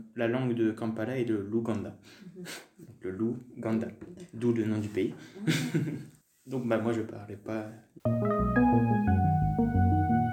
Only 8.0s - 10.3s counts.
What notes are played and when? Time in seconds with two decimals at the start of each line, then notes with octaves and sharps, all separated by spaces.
8.05 A#2 D#5
8.22 G#3 E5
8.30 D#5
8.39 B1
8.56 B3 G#5
8.72 A#2
8.91 G#3
9.07 F#2 F#5
9.24 D#3
9.42 G#1
9.59 A#3
9.75 F#2
9.92 D#3
10.09 A#2